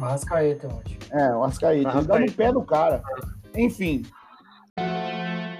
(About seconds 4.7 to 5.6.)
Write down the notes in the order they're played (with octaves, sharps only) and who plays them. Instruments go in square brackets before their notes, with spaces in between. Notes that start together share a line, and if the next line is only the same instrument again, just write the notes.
[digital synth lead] F3 [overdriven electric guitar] A3 [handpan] F#4 F#5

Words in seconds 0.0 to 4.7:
O Arrascaeta, eu acho. É, o Arrascaeta. Ele dá no pé do cara. Enfim,